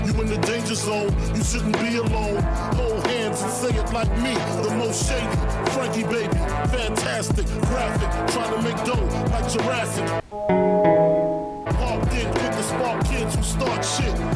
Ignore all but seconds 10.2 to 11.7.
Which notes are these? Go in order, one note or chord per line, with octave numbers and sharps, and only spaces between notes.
G#3
F#3 C#4
D#3
D#3 E3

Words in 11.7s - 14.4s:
Parked in with the spark kids who start shit.